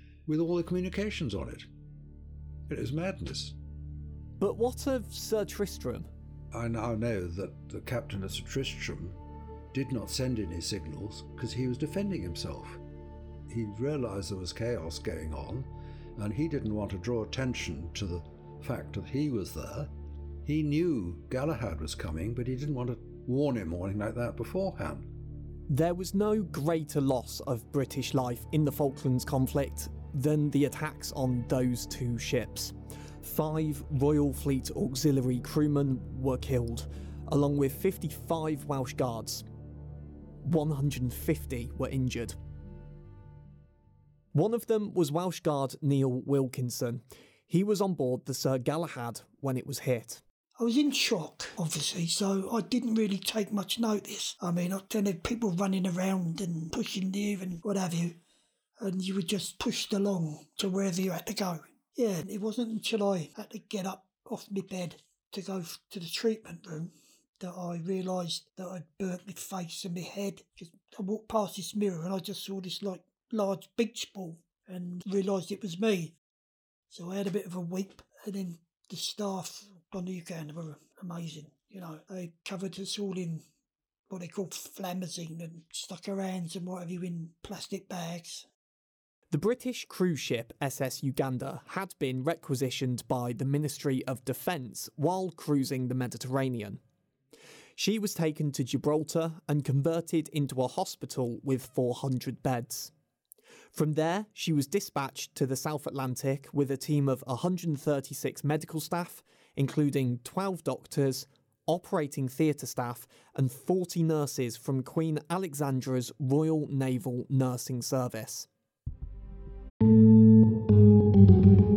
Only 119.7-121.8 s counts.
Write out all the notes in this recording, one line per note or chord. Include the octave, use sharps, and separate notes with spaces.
A2 A3
G#2 G#3
G2 G3
F#2 F#3
G2 G3
G#3